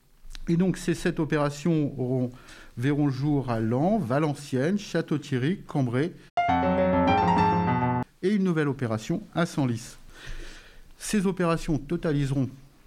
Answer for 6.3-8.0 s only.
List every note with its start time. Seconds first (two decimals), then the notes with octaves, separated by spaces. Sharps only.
6.37 F5
6.48 F2 F#5
6.63 F#3
6.78 F#3
6.93 F2
7.07 G#2 G5
7.18 A5
7.22 F3
7.28 A#5
7.37 G#2 A5
7.52 F3
7.67 B2
7.82 B2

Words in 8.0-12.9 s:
et une nouvelle opération à Senlis. Ces opérations totaliseront